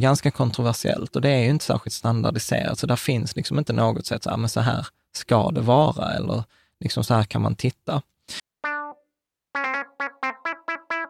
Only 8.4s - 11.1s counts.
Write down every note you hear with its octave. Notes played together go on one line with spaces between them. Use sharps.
D4
C#4
C4
C#4
C#4
C4
E4
E4
E4